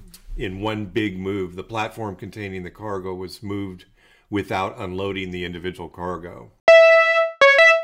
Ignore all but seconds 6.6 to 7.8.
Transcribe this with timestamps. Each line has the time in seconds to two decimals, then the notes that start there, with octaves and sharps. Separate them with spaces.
6.68 E5
7.41 C#5
7.58 E5